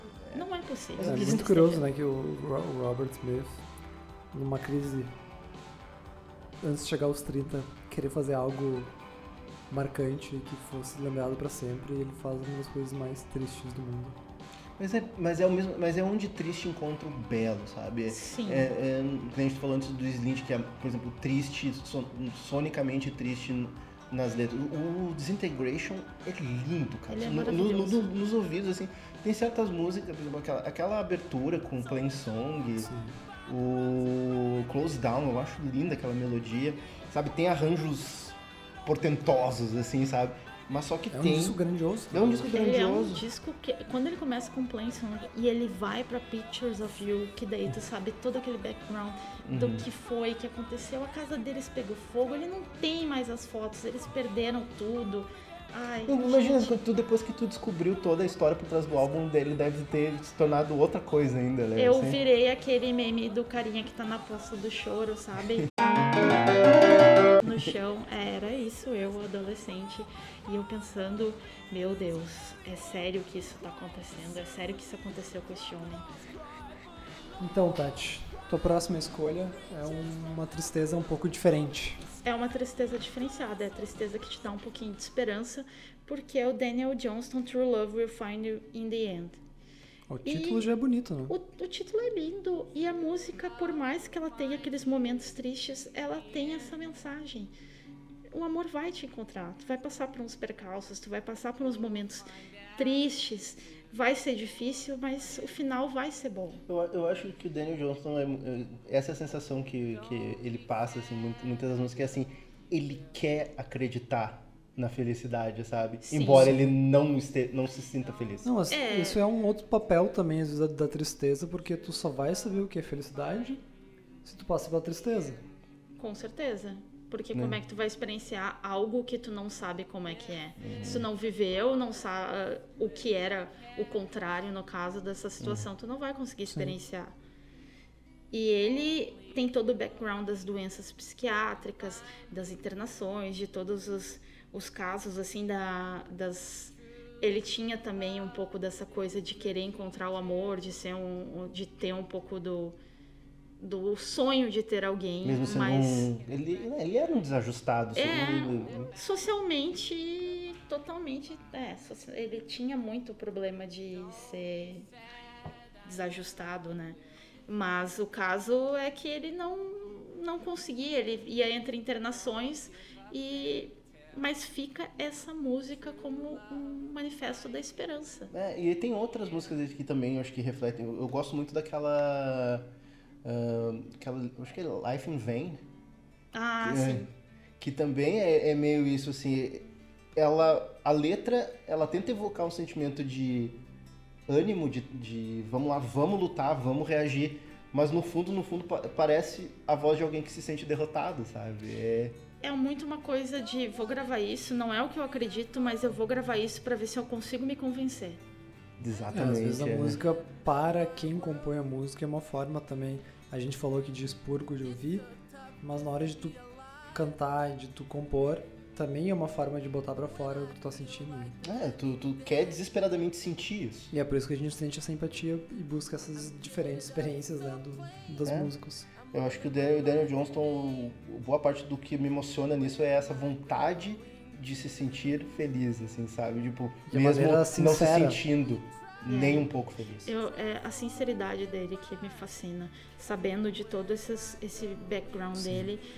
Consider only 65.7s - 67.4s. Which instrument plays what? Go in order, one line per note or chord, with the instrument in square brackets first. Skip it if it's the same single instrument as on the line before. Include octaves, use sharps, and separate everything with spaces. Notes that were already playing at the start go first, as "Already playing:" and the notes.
[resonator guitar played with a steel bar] G#3 A#3
C#3
E3 G#3
C#4
A#2 B3
G3 B3
B2 C#4
D#4
G3 E4
D#4
B2 E4
G3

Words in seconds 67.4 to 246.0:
No chão. É, Era isso, eu, adolescente. E eu pensando, meu Deus, é sério que isso tá acontecendo? É sério que isso aconteceu com este homem? Então, Tati, tua próxima escolha é uma tristeza um pouco diferente. É uma tristeza diferenciada, é a tristeza que te dá um pouquinho de esperança, porque é o Daniel Johnston True Love Will Find You in the End. O E- título já é bonito, né? O, o título é lindo e a música, por mais que ela tenha aqueles momentos tristes, ela tem essa mensagem. O amor vai te encontrar, tu vai passar por uns percalços, tu vai passar por uns momentos tristes, vai ser difícil, mas o final vai ser bom. Eu, eu acho que o Daniel Johnston, é, é- essa é a sensação que, que ele passa, assim, muitas das músicas, é assim, ele quer acreditar na felicidade, sabe? Sim. Embora Sim. ele não, este, não se sinta feliz. Não, mas É. isso é um outro papel também, às vezes, da, da tristeza, porque tu só vai saber o que é felicidade se tu passa pela tristeza. Com certeza. Porque Né? como é que tu vai experienciar algo que tu não sabe como é que é? Se tu não viveu, não sabe o que era o contrário no caso dessa situação, tu não vai conseguir experienciar. E ele tem todo o background das doenças psiquiátricas, das internações, de todos os, os casos assim da, das ele tinha também um pouco dessa coisa de querer encontrar o amor, de ser um de ter um pouco do do sonho de ter alguém, Mesmo sendo mas um... Ele, né, ele era um desajustado. é, segundo- socialmente totalmente, é, ele tinha muito problema de ser desajustado, né? Mas o caso é que ele não não conseguia, ele ia entre internações e mas fica essa música como um manifesto da esperança. É, e tem outras músicas que também eu acho que refletem. Eu, eu gosto muito daquela. Aquela, acho que é Life in Vain. Ah, É, sim. Que também é, é meio isso, assim. Ela. A letra, ela tenta evocar um sentimento de. ânimo de, de vamos lá, vamos lutar, vamos reagir. Mas no fundo, no fundo, pa- parece a voz de alguém que se sente derrotado, sabe? É, É muito uma coisa de vou gravar isso, não é o que eu acredito, mas eu vou gravar isso pra ver se eu consigo me convencer. É, exatamente. às vezes a é. música, para quem compõe a música, é uma forma também. A gente falou aqui de expurgo de ouvir, mas na hora de tu cantar, de tu compor, também é uma forma de botar pra fora o que tu tá sentindo. É, tu, tu quer desesperadamente sentir isso. E é por isso que a gente sente essa empatia e busca essas diferentes experiências né, do, dos É. músicos. Eu acho que o Daniel, o Daniel Johnston, boa parte do que me emociona nisso é essa vontade de se sentir feliz, assim, sabe? Tipo, De mesmo não se sentindo nem um pouco feliz. Eu, é a sinceridade dele que me fascina, sabendo de todo esses, esse background dele